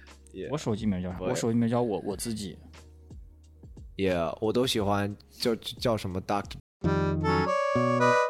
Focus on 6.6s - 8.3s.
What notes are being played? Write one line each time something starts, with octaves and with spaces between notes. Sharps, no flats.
F2 D#3 G3
F#3 C#4 A4
C#5 D5
B2
B4 D5 D#5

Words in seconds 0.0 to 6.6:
我手机名叫啥？我我手机名叫我我自己。Yeah，我都喜欢叫叫什么 Dr.